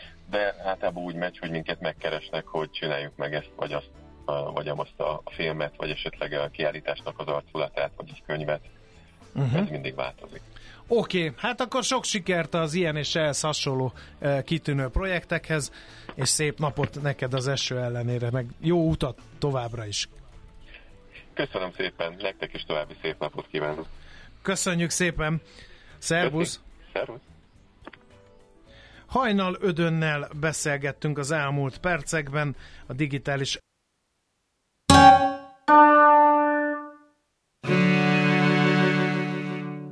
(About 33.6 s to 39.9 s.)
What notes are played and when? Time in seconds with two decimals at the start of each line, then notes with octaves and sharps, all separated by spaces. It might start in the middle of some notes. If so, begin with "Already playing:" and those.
34.90 C#4 C#5 G5
35.68 D4
37.66 D3 F#3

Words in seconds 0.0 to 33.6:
de általában úgy megy, hogy minket megkeresnek, hogy csináljuk meg ezt, vagy azt, vagy azt a filmet, vagy esetleg a kiállításnak az arculatát, vagy egy könyvet. Uh-huh. Ez mindig változik. Oké, okay, hát akkor sok sikert az ilyen és ehhez hasonló e, kitűnő projektekhez, és szép napot neked az eső ellenére, meg jó utat továbbra is. Köszönöm szépen, nektek is további szép napot kívánok. Köszönjük szépen, szervusz! Szervusz! Hajnal Ödönnel beszélgettünk az elmúlt percekben, a digitális